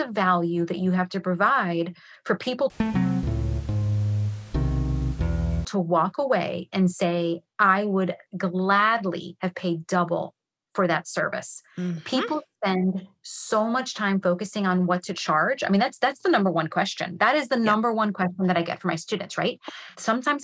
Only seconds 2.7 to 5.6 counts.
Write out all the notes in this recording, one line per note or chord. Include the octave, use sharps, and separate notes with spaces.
A3
C3 F#3 C4
C#2 A2
G#2
B1 C3 D#3
B1 E2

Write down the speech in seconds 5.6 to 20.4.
to walk away and say, I would gladly have paid double for that service. Mm-hmm. People spend so much time focusing on what to charge. I mean, that's that's the number one question. That is the yeah. number one question that I get from my students, right? Sometimes